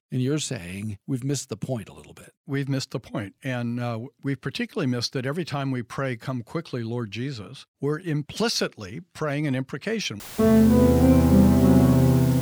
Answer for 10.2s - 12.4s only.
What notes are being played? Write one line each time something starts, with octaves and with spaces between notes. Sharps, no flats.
E2 C3 A3
B3
C4
G3
F#3